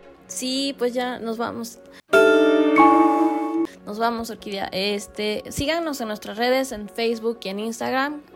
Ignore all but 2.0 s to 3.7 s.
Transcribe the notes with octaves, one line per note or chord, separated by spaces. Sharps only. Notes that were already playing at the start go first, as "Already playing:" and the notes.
D4 D#4 G4 A4 E5 F6
E4 G#5 C#6 C#7